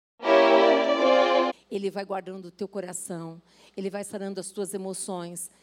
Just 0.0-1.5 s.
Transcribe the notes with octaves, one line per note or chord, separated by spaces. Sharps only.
A#3 C#4 E4 G4 C#5
D5
C4 F4 G#4